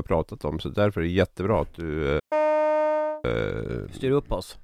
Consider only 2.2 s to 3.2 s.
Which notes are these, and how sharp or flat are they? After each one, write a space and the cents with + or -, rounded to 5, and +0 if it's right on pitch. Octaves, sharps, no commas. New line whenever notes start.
D#4 -30